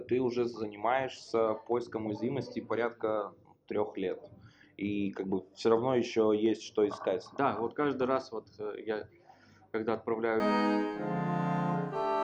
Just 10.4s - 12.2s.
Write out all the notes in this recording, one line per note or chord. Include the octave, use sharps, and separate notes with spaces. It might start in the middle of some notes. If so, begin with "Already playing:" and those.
Already playing: G#3 B3 D#4
D3 F3 G#3 C4 F4
A3 D4 G4